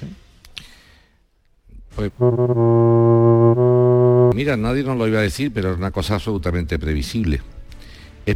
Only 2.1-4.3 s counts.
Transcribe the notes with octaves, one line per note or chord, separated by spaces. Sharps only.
B2
A#2
B2
B2
A#2
B2